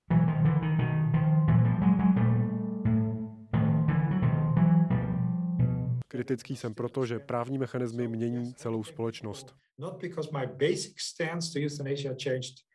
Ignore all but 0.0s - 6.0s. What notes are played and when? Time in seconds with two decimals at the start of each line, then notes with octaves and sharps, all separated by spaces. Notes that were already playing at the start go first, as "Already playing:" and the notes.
0.10 B2 E3 F#3
0.28 D#3 F3
0.45 D3 E3
0.62 D#3
0.79 B2 D#3
1.14 D#3 F3
1.48 A#2 E3 F#3
1.65 F3 G3
1.82 F#3 G#3
1.99 F#3 G#3
2.16 A#2 G3 A3
2.85 A2
3.53 A2 D#3 F3
3.88 D3 E3
4.11 F#3
4.22 B2 D#3 F3
4.56 E3 F#3
4.90 B2 F3 G3
5.59 B2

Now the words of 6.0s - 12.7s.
Kritický jsem proto, že právní mechanismy mění celou společnost. Not because my basic stance to euthanasia changed,